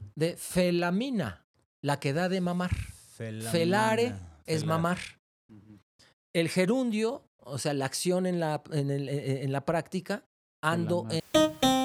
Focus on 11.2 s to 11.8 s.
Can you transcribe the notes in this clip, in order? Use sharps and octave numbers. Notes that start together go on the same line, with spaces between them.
D#4
C4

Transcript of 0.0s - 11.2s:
de felamina, la que da de mamar. Felare es mamar. El gerundio, o sea, la acción en la, en el- en la práctica, ando, Felamare.